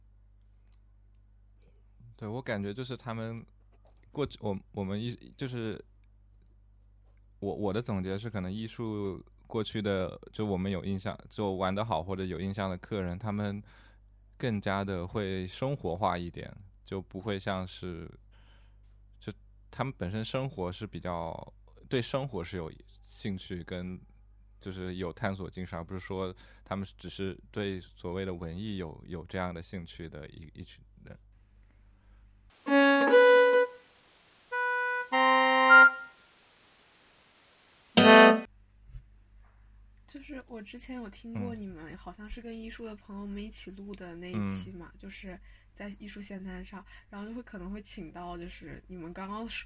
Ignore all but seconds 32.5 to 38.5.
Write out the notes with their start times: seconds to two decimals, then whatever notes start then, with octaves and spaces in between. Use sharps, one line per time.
32.68 C#4
33.10 B4
34.52 B4
35.12 C4 A#5 C6
35.70 F6
37.97 G3 A3 B3 D#5